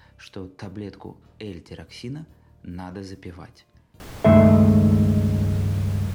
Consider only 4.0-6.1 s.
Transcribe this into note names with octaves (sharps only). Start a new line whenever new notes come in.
C#2 G2 D#3 G#3 A3 E5